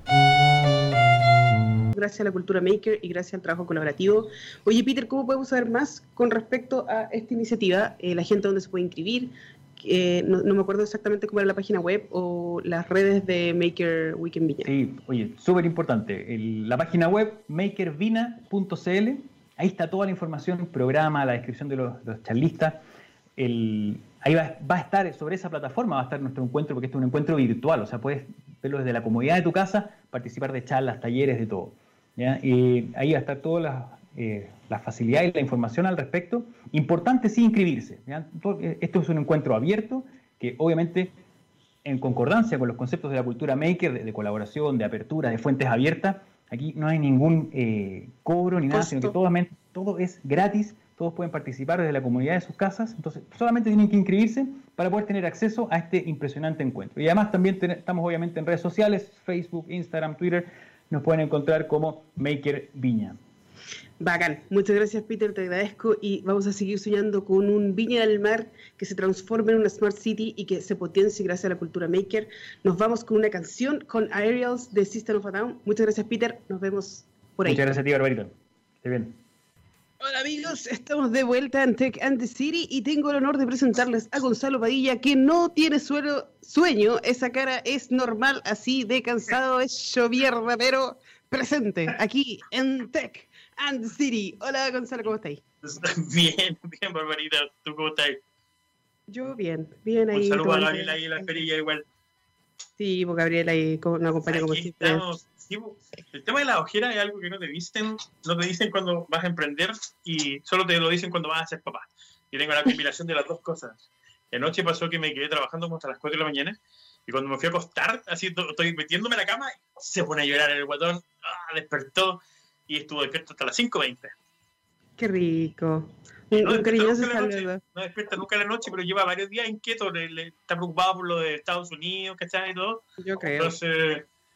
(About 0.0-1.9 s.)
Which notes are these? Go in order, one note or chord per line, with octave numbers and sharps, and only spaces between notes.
C#3 F#5
D3
C#3 D5
B2 F5
B2 F5
A2